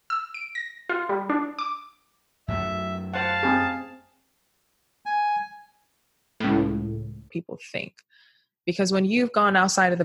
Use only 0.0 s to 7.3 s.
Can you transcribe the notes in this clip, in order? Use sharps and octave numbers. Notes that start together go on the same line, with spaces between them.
E6
D7
A#6
F4
G3
D4
D6
F#2 F#3 A3 E5
C5 F5 F#5 A5
C4 G#4
G#5
C#2 A2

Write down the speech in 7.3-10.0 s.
people think because when you've gone outside of the